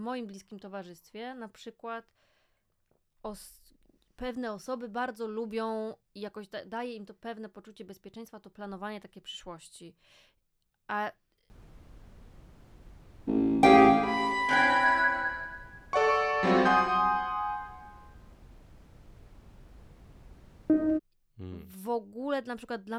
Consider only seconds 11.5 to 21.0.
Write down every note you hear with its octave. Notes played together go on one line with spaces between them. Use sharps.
A1
A1 G4 G#4 F5 G5
B5
C4 C#4 E4 G5 F#6 G#6
A4 D5 F#5 C#6
F#3 G3 C4 F4 F#4
F#5 G#5 C6 D#6 G6
D#4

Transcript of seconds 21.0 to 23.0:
Mm. w ogóle na przykład dla